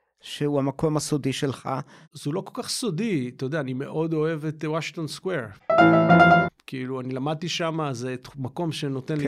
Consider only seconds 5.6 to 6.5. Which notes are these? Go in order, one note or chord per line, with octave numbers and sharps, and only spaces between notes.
E5
A2 E3 F5
E5
F2 E3 F5
F5
F5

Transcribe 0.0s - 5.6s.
שהוא המקום הסודי שלך. זה לא כל כך סודי, אתה יודע, אני מאוד אוהב את וושינגטון סקוויר.